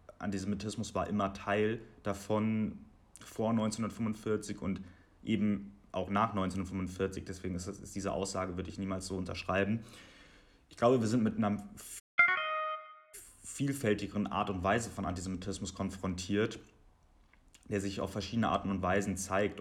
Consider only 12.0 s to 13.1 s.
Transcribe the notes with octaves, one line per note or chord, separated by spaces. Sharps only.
F5
F#4
D#5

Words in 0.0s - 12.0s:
Antisemitismus war immer Teil davon vor 1945 und eben auch nach 1945. Deswegen ist, ist diese Aussage, würde ich niemals so unterschreiben. Ich glaube, wir sind mit einer